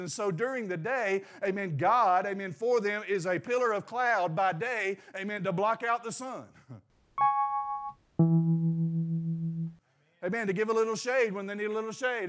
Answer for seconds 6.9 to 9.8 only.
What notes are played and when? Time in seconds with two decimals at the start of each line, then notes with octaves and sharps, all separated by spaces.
7.18 G#5 C#6
8.19 E3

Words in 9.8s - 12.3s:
Amen. To give a little shade when they need a little shade.